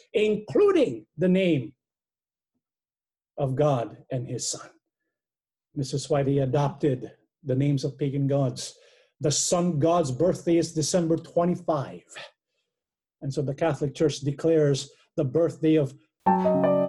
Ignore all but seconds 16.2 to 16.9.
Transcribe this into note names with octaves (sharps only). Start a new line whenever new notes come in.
F#3 G5 A5
D#5
C#3
D5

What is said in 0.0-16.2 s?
including the name of God and his son. This is why they adopted the names of pagan gods. The sun god's birthday is December 25. And so the Catholic Church declares the birthday of